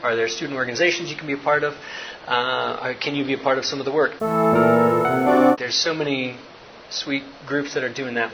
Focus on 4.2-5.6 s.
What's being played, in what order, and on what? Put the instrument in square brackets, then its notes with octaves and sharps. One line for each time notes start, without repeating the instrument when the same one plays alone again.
[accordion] E3 A4 [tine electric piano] A3
[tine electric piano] A#2 A#4
[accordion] C3 [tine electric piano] F#5
[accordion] C4 F#4 D5 [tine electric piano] D4